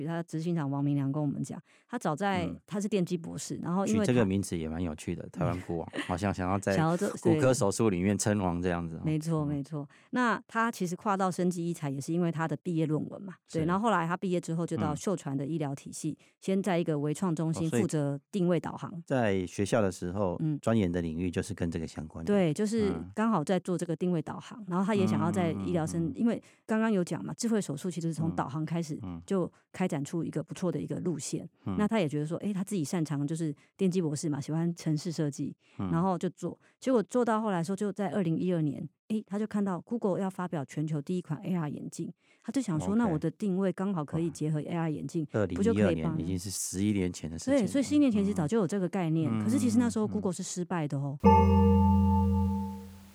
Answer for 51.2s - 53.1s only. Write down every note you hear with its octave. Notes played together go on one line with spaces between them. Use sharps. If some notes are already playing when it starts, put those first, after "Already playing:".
F2 G3 A#4 A5